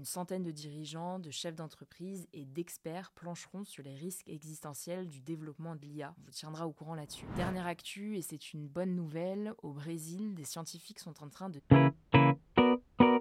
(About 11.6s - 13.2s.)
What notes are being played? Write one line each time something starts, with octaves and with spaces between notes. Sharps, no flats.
C#3 E3 A#3 E4 B4
C#3 E3 A#3 E4 B4
B3 F#4 A#4 D5
B3 F#4 A#4 D5